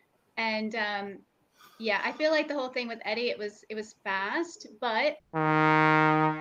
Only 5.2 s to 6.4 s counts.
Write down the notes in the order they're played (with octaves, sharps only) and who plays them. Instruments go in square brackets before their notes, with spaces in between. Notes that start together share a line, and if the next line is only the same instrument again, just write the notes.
[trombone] D#3